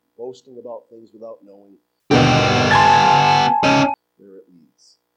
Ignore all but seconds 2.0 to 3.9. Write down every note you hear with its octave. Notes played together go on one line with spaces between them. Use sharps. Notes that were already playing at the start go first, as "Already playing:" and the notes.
D#2 B2 D3 B3 G4
G#5 A5 C6 G#6 A6
C#4 D#4 D#7